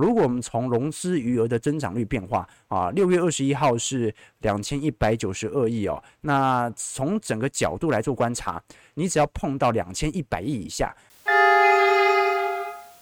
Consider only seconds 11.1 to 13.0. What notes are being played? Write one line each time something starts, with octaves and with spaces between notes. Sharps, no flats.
G4 G#4 F5 A6